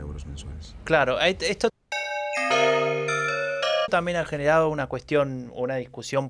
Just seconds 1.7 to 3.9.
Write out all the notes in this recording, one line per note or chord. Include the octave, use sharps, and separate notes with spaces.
D5 G#5 C#7
C4 A#6 C7 D#7 E7
D3 A#4 C5 E5 D#6 D#7
E6 F6 A6 D7
C#5
C5 D#5 F5 D6